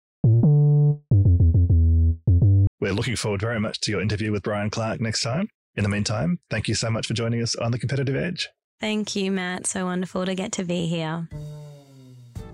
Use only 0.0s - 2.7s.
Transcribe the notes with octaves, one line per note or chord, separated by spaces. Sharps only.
A2
A#2
D3
G2
F2
E2
F2
E2
F2
G2